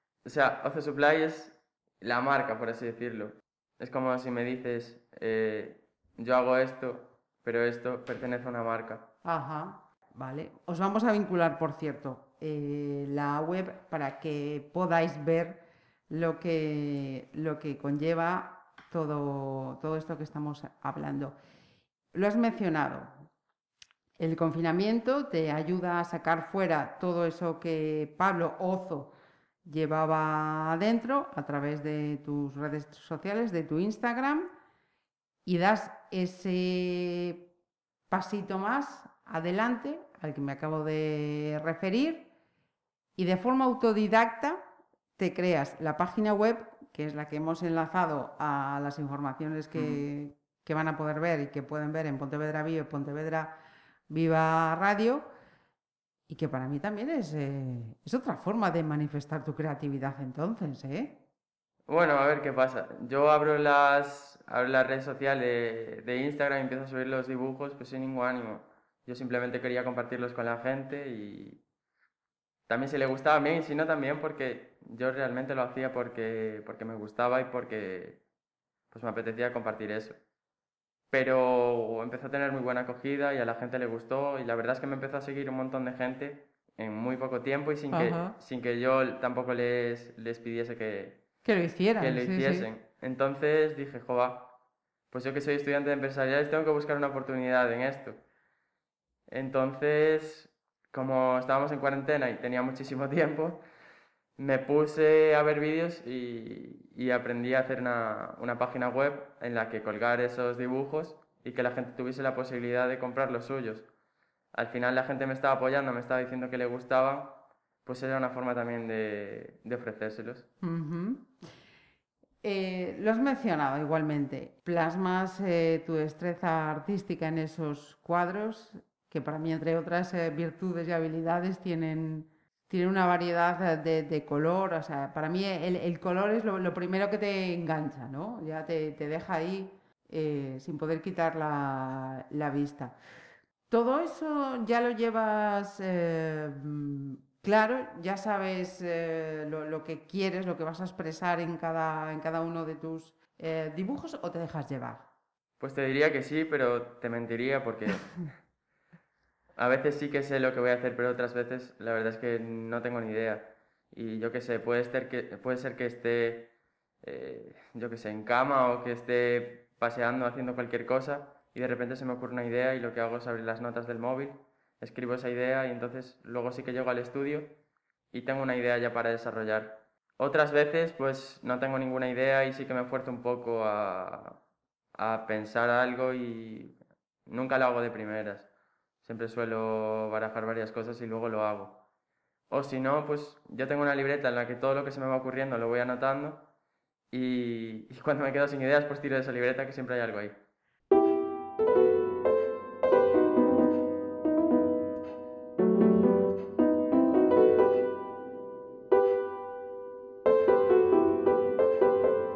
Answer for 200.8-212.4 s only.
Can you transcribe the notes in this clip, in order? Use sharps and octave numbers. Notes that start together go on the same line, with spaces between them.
E4 G4
A4
B4
F#4 A4
A4 C5
C5
G4 B4
D#4 F#4
B3 D#4
C4
B3 D#4
D#4
E4
B3 D#4
F#3 A3
G3
F#3 A3
G3 B3
B3 D#4
C4 E4
D#4 F#4
B4
F#4 A4
G4 B4
G4 B4
A4 C5
G4 B4
F#4 A4
E4 G4
G4 B4
A4 C5
G4 B4
A4 C5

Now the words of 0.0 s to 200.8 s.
o sea, Oce Supply es la marca, por así decirlo. Es como si me dices, eh, yo hago esto, pero esto pertenece a una marca. Ajá, vale. Os vamos a vincular, por cierto, eh, la web para que podáis ver lo que, lo que conlleva todo, todo esto que estamos hablando. Lo has mencionado. El confinamiento te ayuda a sacar fuera todo eso que Pablo Ozo llevaba adentro a través de tus redes sociales, de tu Instagram, y das ese pasito más adelante al que me acabo de referir y de forma autodidacta te creas la página web, que es la que hemos enlazado a las informaciones que, que van a poder ver y que pueden ver en Pontevedra Viva y Pontevedra Viva Radio, y que para mí también es, eh, es otra forma de manifestar tu creatividad entonces, ¿eh? Bueno, a ver qué pasa. Yo abro las, abro las redes sociales de Instagram y empiezo a subir los dibujos, pues sin ningún ánimo. Yo simplemente quería compartirlos con la gente y también si le gustaba bien y si no también porque yo realmente lo hacía porque, porque me gustaba y porque pues me apetecía compartir eso. Pero empezó a tener muy buena acogida y a la gente le gustó y la verdad es que me empezó a seguir un montón de gente en muy poco tiempo y sin, que, sin que yo tampoco les, les pidiese que, Que lo hicieran. que lo sí, sí. hiciesen. Entonces dije, jova, pues yo que soy estudiante de empresariales tengo que buscar una oportunidad en esto. Entonces, como estábamos en cuarentena y tenía muchísimo tiempo, me puse a ver vídeos y, aprendí a hacer una, página web en la que colgar esos dibujos y que la gente tuviese la posibilidad de comprar los suyos. Al final la gente me estaba apoyando, me estaba diciendo que le gustaban, pues era una forma también de, ofrecérselos. Ujú. Eh, lo has mencionado igualmente. Plasmas eh, tu destreza artística en esos cuadros, que para mí, entre otras eh, virtudes y habilidades, tienen, tienen una variedad de, de color. O sea, para mí el, el color es lo, lo primero que te engancha, ¿no? Ya te, te deja ahí eh, sin poder quitar la, la vista. Todo eso ya lo llevas eh, claro, ya sabes eh, lo, lo que quieres, lo que vas a expresar en cada, en cada uno de tus eh, dibujos o te dejas llevar. Pues te diría que sí, pero te mentiría porque a veces sí que sé lo que voy a hacer, pero otras veces la verdad es que no tengo ni idea. Y yo qué sé, puede ser que, puede ser que esté, eh, yo qué sé, en cama o que esté paseando haciendo cualquier cosa y de repente se me ocurre una idea y lo que hago es abrir las notas del móvil, escribo esa idea y entonces luego sí que llego al estudio y tengo una idea ya para desarrollar. Otras veces pues no tengo ninguna idea y sí que me esfuerzo un poco a, a pensar algo y nunca lo hago de primeras. Siempre suelo barajar varias cosas y luego lo hago. O si no, pues yo tengo una libreta en la que todo lo que se me va ocurriendo lo voy anotando y, y cuando me quedo sin ideas pues tiro de esa libreta que siempre hay algo ahí.